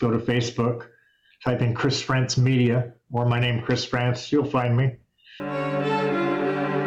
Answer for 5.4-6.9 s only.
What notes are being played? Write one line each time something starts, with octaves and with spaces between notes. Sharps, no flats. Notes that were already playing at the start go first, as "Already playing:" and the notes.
Already playing: D3 G3 C#4
C#5
A4
F4
G4